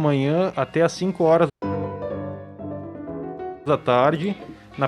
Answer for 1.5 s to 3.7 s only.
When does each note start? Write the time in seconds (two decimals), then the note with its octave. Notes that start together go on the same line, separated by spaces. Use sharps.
1.62 G2 D3 B4
1.73 A#4
1.83 B4
2.02 D5
2.10 G2 D3 C#5
2.59 G2 E5
2.63 D3
2.71 D5
2.83 E4
2.95 D4
3.07 C#2 C#3 E3 E4
3.23 F#4
3.39 F#4